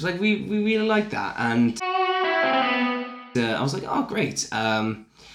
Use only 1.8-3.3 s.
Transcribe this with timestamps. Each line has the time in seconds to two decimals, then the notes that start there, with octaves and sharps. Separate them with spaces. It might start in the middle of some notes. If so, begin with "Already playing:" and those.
Already playing: F#4
2.24 E4
2.43 C4
2.53 C4
2.62 B3